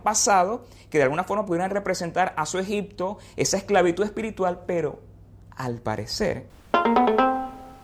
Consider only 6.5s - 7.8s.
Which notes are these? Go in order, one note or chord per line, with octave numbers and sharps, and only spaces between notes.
F4
A#3
B3
A3
C4